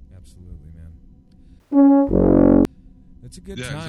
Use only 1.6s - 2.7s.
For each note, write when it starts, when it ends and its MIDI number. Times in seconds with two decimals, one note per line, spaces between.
1.73 2.01 61
2.09 2.63 30